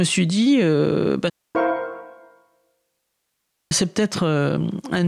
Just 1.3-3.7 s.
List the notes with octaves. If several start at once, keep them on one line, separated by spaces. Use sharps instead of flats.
E4 A#4 C5 F5 C#6